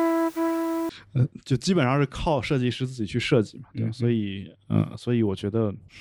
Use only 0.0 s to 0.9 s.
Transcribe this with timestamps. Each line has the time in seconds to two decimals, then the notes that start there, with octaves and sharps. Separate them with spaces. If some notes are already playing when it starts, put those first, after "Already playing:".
Already playing: E4
0.35 E4